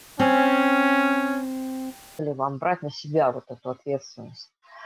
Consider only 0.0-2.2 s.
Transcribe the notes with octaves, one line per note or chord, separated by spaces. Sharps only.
C4 C#4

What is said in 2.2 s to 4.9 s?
ли вам брать на себя вот эту ответственность.